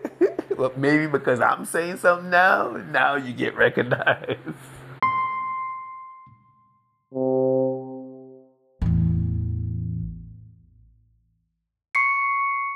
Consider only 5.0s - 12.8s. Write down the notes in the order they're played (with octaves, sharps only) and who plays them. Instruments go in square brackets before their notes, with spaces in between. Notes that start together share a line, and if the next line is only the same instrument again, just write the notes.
[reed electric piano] C6
[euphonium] C3
[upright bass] A1 E2
[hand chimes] C#6 C7 C#7